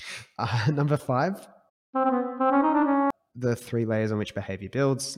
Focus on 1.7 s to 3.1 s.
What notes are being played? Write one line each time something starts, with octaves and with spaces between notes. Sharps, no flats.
C4
C4
B3
C4
C#4
D#4
D4
C#4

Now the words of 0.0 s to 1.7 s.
Uh, number five,